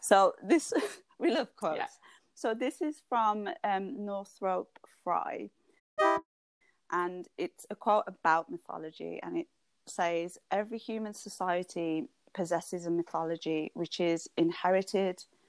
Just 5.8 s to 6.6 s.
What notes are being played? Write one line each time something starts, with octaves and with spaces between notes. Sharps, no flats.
E4 G4 D#5